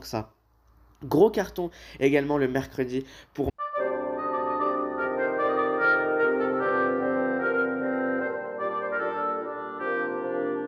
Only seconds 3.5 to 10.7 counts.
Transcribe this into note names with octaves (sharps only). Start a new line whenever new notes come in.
D5
D5
D2 C3 G3 D4 C5
D2 C3 G3 D4 D#5
D5
D#5
D#5
D2 C3 G3 D4 D5
F2 C3 D#3 A#4
C5
F2 C3 D#3 D5
D#5
D5
F2 C3 D#3 A#4
F2 C3 D#3 A#4
A4
G2 D3 F3 C4 G4
G2 D3 F3 C4
G2 D3 F3 C4 A#4
G2 D3 F3 C4
A#2 G3 D4 C5
A#2 G3 D4 D5
D5
C5
A#4
A#2 G3 D4 A4
A#2 G3 D4
C3 F3 A#3 D4 G4
C3 F3 A#3 D4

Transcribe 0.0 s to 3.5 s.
que ça. Gros carton également le mercredi pour